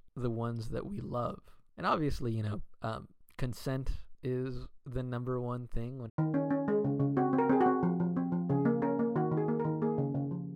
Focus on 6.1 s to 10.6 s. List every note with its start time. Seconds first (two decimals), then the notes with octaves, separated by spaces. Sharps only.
6.18 D#3
6.34 C#4
6.51 C#4
6.68 G#3
6.84 C#3
7.00 C#3
7.17 C4 F#4
7.33 C4
7.38 A#4
7.49 C4 G#4
7.61 F#4
7.66 C4
7.83 F3
8.00 F3
8.17 C4
8.32 F3
8.49 C#3 G#4
8.65 A#3
8.82 C#4 A#4
8.99 A#3
9.16 D#3 F#4
9.32 D#3
9.37 G#4
9.48 A#3
9.60 D#3 A#4
9.82 A#3 G#4
9.98 C#3
10.15 C#3
10.31 F3